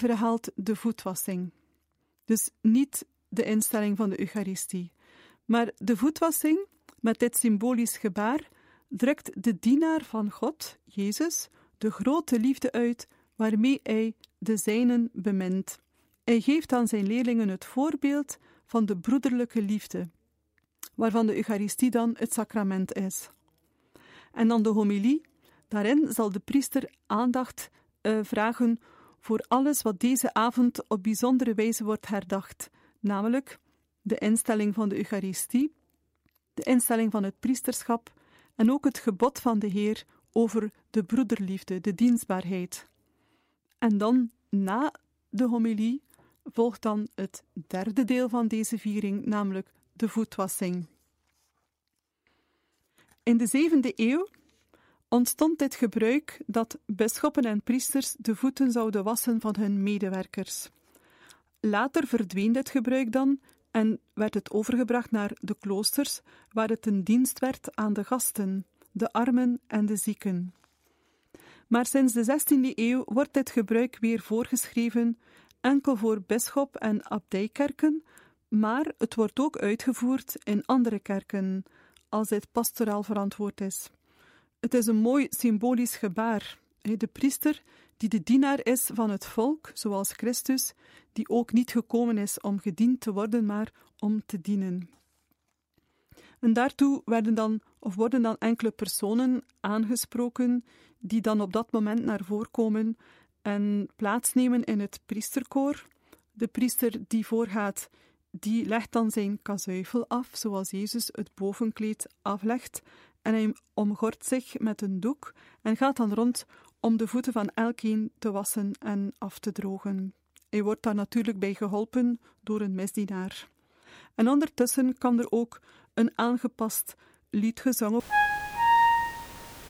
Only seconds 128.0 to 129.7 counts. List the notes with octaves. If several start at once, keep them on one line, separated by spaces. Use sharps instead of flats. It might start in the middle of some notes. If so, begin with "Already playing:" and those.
G#5
A#5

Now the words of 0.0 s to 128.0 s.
verhaalt de voetwassing. Dus niet de instelling van de Eucharistie. Maar de voetwassing, met dit symbolisch gebaar, drukt de dienaar van God, Jezus, de grote liefde uit waarmee hij de zijnen bemint. Hij geeft aan zijn leerlingen het voorbeeld van de broederlijke liefde, waarvan de Eucharistie dan het sacrament is. En dan de homilie. Daarin zal de priester aandacht uh, vragen voor alles wat deze avond op bijzondere wijze wordt herdacht, namelijk de instelling van de Eucharistie, de instelling van het priesterschap en ook het gebod van de Heer over de broederliefde, de dienstbaarheid. En dan, na de homilie, volgt dan het derde deel van deze viering, namelijk de voetwassing. In de zevende eeuw ontstond dit gebruik dat bisschoppen en priesters de voeten zouden wassen van hun medewerkers. Later verdween dit gebruik dan en werd het overgebracht naar de kloosters, waar het een dienst werd aan de gasten, de armen en de zieken. Maar sinds de 16e eeuw wordt dit gebruik weer voorgeschreven, enkel voor bisschop en abdijkerken, maar het wordt ook uitgevoerd in andere kerken, als dit pastoraal verantwoord is. Het is een mooi symbolisch gebaar. De priester die de dienaar is van het volk, zoals Christus, die ook niet gekomen is om gediend te worden, maar om te dienen. En daartoe werden dan, of worden dan enkele personen aangesproken, die dan op dat moment naar voren komen en plaatsnemen in het priesterkoor. De priester die voorgaat, die legt dan zijn kazuifel af, zoals Jezus het bovenkleed aflegt, en hij omgort zich met een doek en gaat dan rond om de voeten van elkeen te wassen en af te drogen. Hij wordt daar natuurlijk bij geholpen door een misdienaar. En ondertussen kan er ook een aangepast lied gezongen